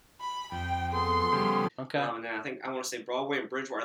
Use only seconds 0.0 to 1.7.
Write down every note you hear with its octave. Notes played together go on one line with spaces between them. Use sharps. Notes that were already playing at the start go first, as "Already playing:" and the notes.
B5
F2 G5
B3 G#4 A4 C6
C#3 F3 G3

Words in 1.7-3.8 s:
Okay. Um, and then I think I want to say Broadway and Bridgewater.